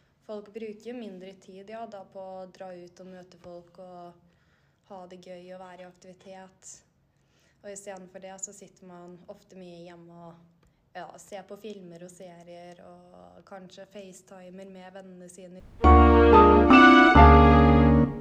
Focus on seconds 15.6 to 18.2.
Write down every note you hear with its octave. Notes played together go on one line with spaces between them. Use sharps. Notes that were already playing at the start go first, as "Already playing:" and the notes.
D2 A#3 D4 F4 F#5 C#6
G#3 A5 D#6
C4 E4 F#5 D6 E7
D2 D3 A#3 C#4 G#4 F5 A5 D6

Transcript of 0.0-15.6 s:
folk bruker mindre tid ja, da på å dra ut og møte folk og ha det gøy og være i aktivitet. Og istedenfor det så sitter man ofte mye hjemme og ja, ser på filmer og serier og kanskje facetimer med vennene sine